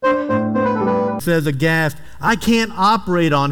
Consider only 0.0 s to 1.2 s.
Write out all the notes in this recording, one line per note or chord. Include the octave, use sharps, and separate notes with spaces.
D4 C5
A2 C5
B3 C5
B4
A4
G3
B4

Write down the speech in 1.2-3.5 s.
says, aghast, I can't operate on